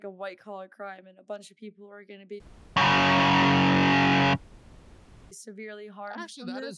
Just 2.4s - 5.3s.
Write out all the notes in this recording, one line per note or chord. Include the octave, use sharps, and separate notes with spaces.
F#2 C#3